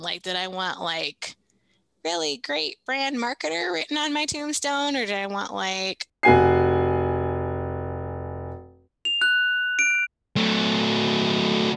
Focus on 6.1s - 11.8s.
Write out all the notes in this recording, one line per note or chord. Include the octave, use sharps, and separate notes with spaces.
F1 F#4 G#5 C7
F7
F#6
D7
F#3 A3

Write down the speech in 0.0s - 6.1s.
Like did I want like really great brand marketer written on my tombstone or did I want like